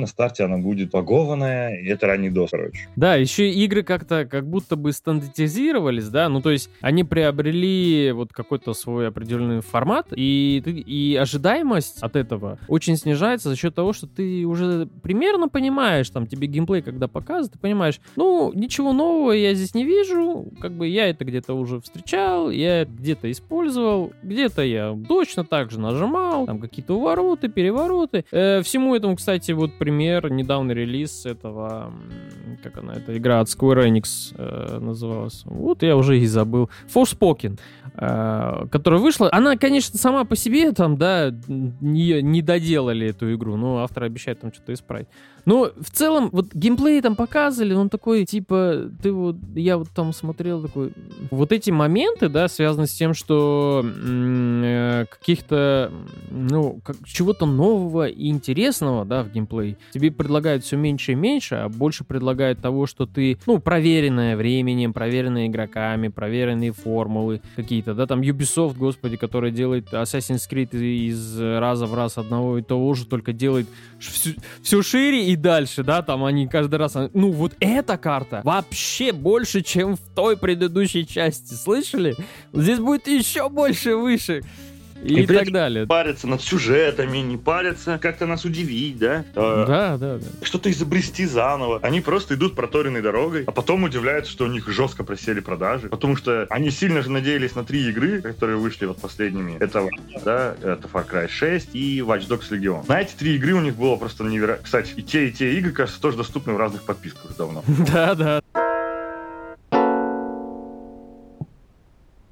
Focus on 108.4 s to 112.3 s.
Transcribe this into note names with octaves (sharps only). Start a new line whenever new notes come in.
E4 A#4 C5 D#5
A#3 C#4 F#4 A4 B4